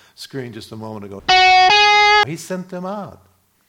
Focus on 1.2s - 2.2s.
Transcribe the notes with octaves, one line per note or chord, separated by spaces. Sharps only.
F#4
G#4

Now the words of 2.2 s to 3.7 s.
He sent them out